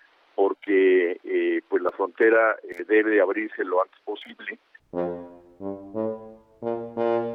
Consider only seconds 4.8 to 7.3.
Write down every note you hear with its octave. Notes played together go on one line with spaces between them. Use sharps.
F2
G2
A2
A#2
A#2